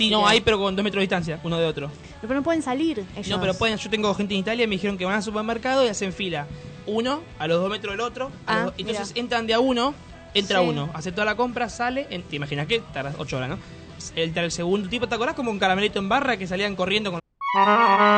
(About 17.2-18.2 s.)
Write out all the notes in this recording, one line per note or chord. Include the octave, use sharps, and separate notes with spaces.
C#6
B5
G3 A#5
G#3
A#3 C#6
G3
G#3 B5